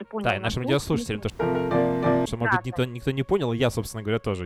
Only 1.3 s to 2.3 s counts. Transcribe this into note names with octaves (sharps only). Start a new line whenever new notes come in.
C3 F3 A3 A#4
A#4
C3 F3 A#3 D5
C3 F3 A#3 D5